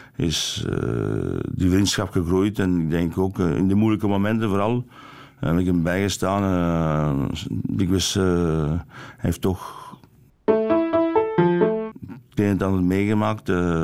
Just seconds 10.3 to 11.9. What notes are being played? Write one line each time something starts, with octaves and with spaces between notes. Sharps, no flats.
A3
E4
E4
A4
F3
A3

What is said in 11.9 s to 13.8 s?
het een en ander meegemaakt.